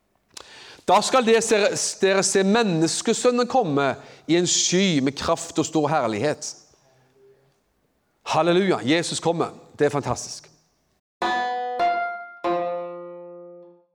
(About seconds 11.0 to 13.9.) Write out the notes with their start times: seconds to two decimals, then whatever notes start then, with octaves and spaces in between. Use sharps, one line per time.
11.22 B3
11.79 F5
12.44 F3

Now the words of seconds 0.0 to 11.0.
Da skal dere se menneskesønnen komme i en sky med kraft og stor herlighet. Halleluja, Jesus kommer. Det er fantastisk.